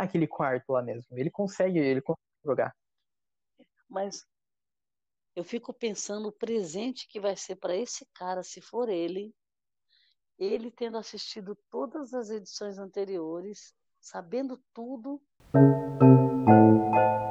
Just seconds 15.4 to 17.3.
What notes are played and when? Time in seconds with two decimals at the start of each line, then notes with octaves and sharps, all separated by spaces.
15.54 C#3 A#4 C#5 E5 A5
16.00 C3 A#4 C#5 E5 A5
16.47 A2 C5 D#5 F#5 A5
16.93 C5 D#5 F#5 A5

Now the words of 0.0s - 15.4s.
aquele quarto lá mesmo. Ele consegue, ele consegue jogar. Mas eu fico pensando o presente que vai ser para esse cara, se for ele, ele tendo assistido todas as edições anteriores, sabendo tudo,